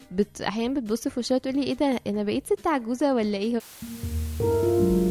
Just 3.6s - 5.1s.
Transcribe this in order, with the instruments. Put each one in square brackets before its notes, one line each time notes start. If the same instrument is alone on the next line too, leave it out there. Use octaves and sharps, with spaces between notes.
[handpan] A#3
[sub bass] D#2
[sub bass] G2 [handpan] E4 A4 A#4
[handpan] F4
F#3 G#3 D4
[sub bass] F#1